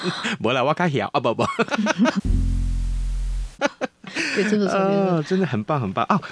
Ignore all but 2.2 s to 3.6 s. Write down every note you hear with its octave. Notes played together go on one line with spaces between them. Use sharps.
F1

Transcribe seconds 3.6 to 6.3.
对，真的是，真的很棒很棒哦。